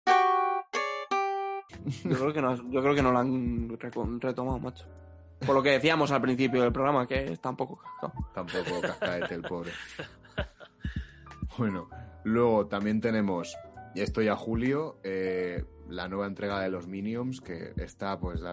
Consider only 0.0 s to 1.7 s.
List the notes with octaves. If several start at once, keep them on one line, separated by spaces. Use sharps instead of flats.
F#4 G4 G5 C#6
G#4 C#5 D5
G4